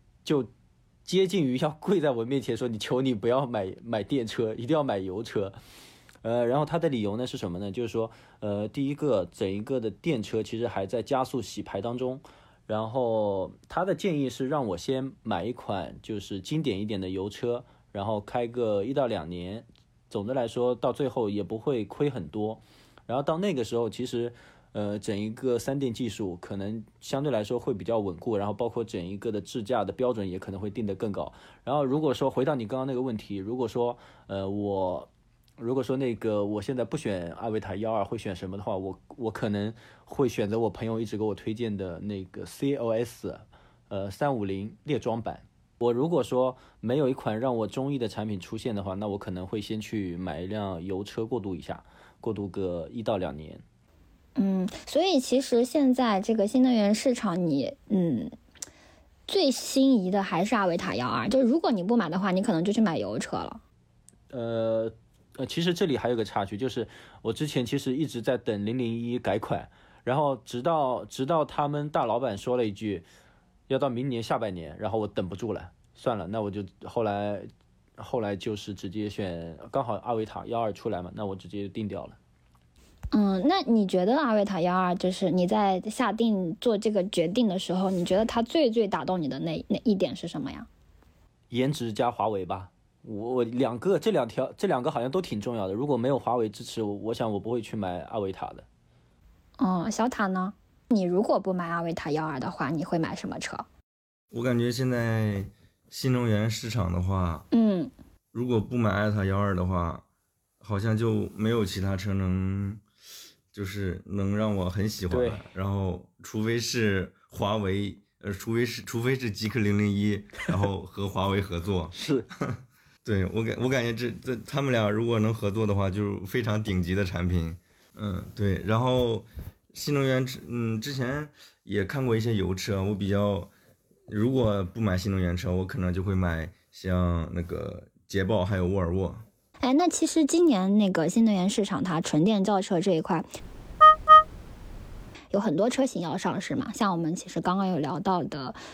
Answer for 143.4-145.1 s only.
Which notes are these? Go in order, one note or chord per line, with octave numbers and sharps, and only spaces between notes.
D#5
D#5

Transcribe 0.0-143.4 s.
就接近于要跪在我面前说：“你求你不要买买电车，一定要买油车。”呃，然后他的理由呢是什么呢？就是说，呃，第一个，整一个的电车其实还在加速洗牌当中，然后他的建议是让我先买一款就是经典一点的油车，然后开个一到两年，总的来说到最后也不会亏很多。然后到那个时候，其实，呃，整一个三电技术可能相对来说会比较稳固，然后包括整一个的智驾的标准也可能会定得更高。然后如果说回到你刚刚那个问题，如果说，呃，我。如果说那个我现在不选阿维塔幺二会选什么的话，我我可能会选择我朋友一直给我推荐的那个 C O S，呃三五零猎装版。我如果说没有一款让我中意的产品出现的话，那我可能会先去买一辆油车过渡一下，过渡个一到两年。嗯，所以其实现在这个新能源市场，你嗯最心仪的还是阿维塔幺二。就如果你不买的话，你可能就去买油车了。呃呃，其实这里还有个插曲，就是我之前其实一直在等零零一改款，然后直到直到他们大老板说了一句要到明年下半年，然后我等不住了，算了，那我就后来后来就是直接选，刚好阿维塔幺二出来嘛，那我直接定掉了。嗯，那你觉得阿维塔幺二就是你在下定做这个决定的时候，你觉得它最最打动你的那那一点是什么呀？颜值加华为吧。我我两个这两条这两个好像都挺重要的。如果没有华为支持，我我想我不会去买阿维塔的。哦，小塔呢？你如果不买阿维塔幺二的话，你会买什么车？我感觉现在新能源市场的话，嗯，如果不买阿维塔幺二的话，好像就没有其他车能，就是能让我很喜欢。然后，除非是华为，呃，除非是除非是极氪零零一，然后和华为合作。是。对我感我感觉这这他们俩如果能合作的话，就是非常顶级的产品。嗯，对。然后新能源车，嗯，之前也看过一些油车。我比较，如果不买新能源车，我可能就会买像那个捷豹还有沃尔沃。哎，那其实今年那个新能源市场，它纯电轿车这一块